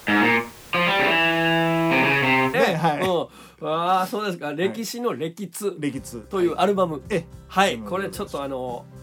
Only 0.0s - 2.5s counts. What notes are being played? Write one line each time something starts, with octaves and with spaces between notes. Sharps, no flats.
G#2
A#2
F3
G3
C#3
E3
C3
C#3
C3